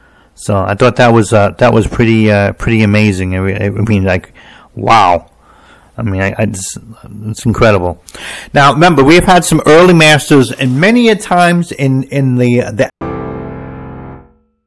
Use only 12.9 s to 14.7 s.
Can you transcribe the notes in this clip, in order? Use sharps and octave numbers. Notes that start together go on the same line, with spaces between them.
F1 C2 E3 A3 C4 D6